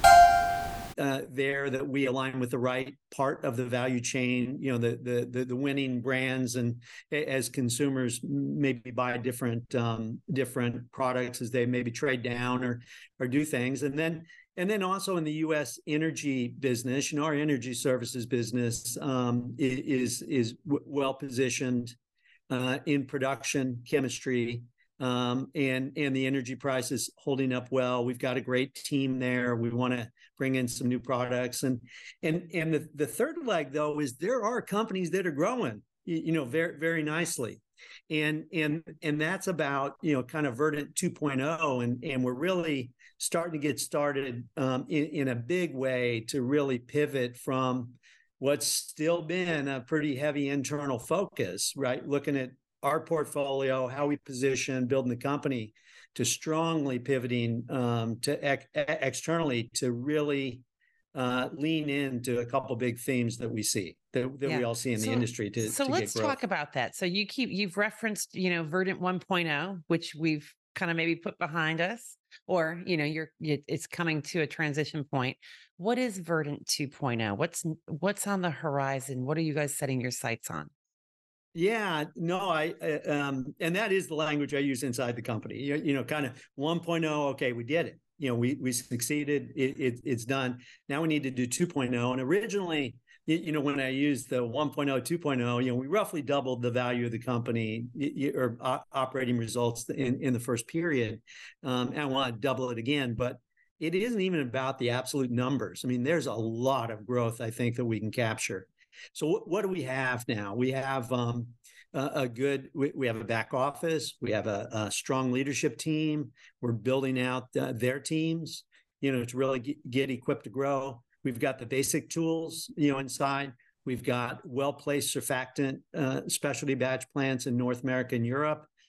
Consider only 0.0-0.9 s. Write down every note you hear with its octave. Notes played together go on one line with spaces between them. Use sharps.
F5 G5 C6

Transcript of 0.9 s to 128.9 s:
uh, there that we align with the right part of the value chain. You know, the the the, winning brands, and as consumers maybe buy different um, different products as they maybe trade down or or do things, and then and then also in the U.S. energy business, you know, our energy services business um, is is well positioned uh, in production chemistry, um, and and the energy price is holding up well. We've got a great team there. We want to bring in some new products, and and and the the third leg though is there are companies that are growing, you, you know, very very nicely and and and that's about you know kind of verdant 2.0 and and we're really starting to get started um, in, in a big way to really pivot from what's still been a pretty heavy internal focus right looking at our portfolio how we position building the company to strongly pivoting um, to ex- externally to really uh, lean into a couple big themes that we see that, that yeah. we all see in so, the industry to so to let's talk about that. So you keep you've referenced you know verdant 1.0 which we've kind of maybe put behind us or you know you're it's coming to a transition point. What is verdant 2.0 what's what's on the horizon? What are you guys setting your sights on yeah, no, I um, and that is the language I use inside the company. You, you know, kind of 1.0. Okay, we did it you know we we succeeded it, it, it's done now we need to do 2.0 and originally you know when i used the 1.0 2.0 you know we roughly doubled the value of the company or operating results in in the first period um, and i want to double it again but it isn't even about the absolute numbers i mean there's a lot of growth i think that we can capture so what, what do we have now? We have um, a good we, we, have a back office. We have a, a strong leadership team. We're building out uh, their teams you know to really get, get, equipped to grow. We've got the basic tools you know inside. We've got well placed surfactant uh, specialty batch plants in north america and europe